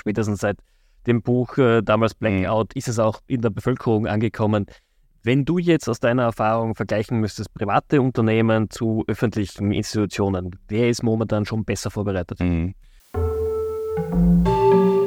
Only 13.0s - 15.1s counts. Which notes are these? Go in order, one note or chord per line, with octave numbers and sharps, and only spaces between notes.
E2 A4
E3
A1 F3
B2 G4 A5
F#3 A#3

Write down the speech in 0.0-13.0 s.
spätestens seit dem Buch äh, damals Blackout mhm. ist es auch in der Bevölkerung angekommen. Wenn du jetzt aus deiner Erfahrung vergleichen müsstest, private Unternehmen zu öffentlichen Institutionen, wer ist momentan schon besser vorbereitet? Mhm.